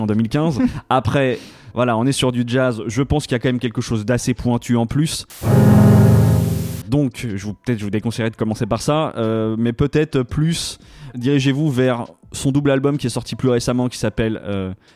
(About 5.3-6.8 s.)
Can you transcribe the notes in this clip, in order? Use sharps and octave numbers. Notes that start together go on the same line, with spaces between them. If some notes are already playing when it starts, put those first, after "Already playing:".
F1 E2 A2 C3 G#3